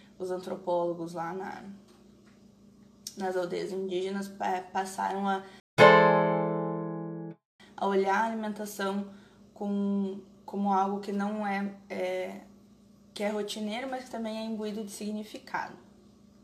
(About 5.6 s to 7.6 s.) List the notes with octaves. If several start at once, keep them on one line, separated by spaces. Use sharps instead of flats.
E3 G#3 A4 C5 D5